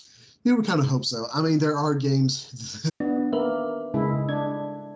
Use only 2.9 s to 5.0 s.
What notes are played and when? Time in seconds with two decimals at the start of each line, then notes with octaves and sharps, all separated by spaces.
3.00 B3 D4
3.33 A#3 A#4 B4 E5
3.94 C#3 G#3 E4
4.29 D4 G#6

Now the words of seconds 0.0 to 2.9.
you would kind of hope so. I mean, there are games